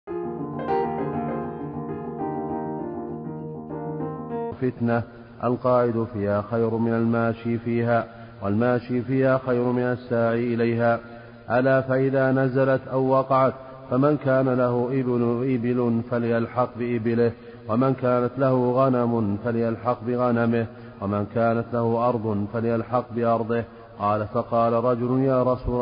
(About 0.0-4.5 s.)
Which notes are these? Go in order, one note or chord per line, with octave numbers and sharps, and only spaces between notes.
F3 F4 G#4
D#2
D3
D#2
C5
F3 G4 A#4
D#2 G4 A#4
D3 G#4 C5
D#2
F3 G#4 C5
D#2
D3
D#2
F3 F4 G#4
D#2
D3 D#4 G4
D#2
D#2 D#4 G4
D#3
D#3 D4 F4
D#2
D#2
D#3
D#3
D#2
D#2 A#3 D4
D#3
D#3 C4
D#2
A#3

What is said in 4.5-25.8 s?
فتنة القائد فيها خير من الماشي فيها. والماشي فيها خير من الساعي إليها. ألا فإذا نزلت أو وقعت فمن كان له إبل إبل فليلحق بإبله ومن كانت له غنم فليلحق بغنمه ومن كانت له أرض فليلحق بأرضه. قال فقال رجل يا رسول